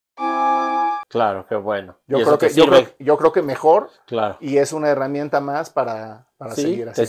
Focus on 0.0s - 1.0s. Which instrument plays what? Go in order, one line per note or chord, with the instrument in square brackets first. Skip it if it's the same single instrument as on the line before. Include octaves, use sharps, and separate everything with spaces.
[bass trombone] C4 [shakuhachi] E4 [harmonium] G#5 [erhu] D6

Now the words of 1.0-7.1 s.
Claro, qué bueno. Yo, creo te que, yo, creo, yo creo que mejor claro. y es una herramienta más para, para Sí, seguir te haciendo.